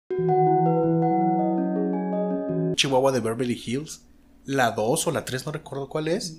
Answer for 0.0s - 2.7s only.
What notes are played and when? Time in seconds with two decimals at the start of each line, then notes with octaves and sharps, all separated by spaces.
0.11 F#4
0.18 E3
0.29 D#3 F#5
0.47 E4
0.56 E3
0.66 B4
0.83 E3 E4
1.02 F#5
1.11 F#3
1.21 E4
1.39 D#5
1.58 C#4
1.76 G#4
1.93 G#5
2.13 D#5
2.30 C#4
2.49 E3 F#4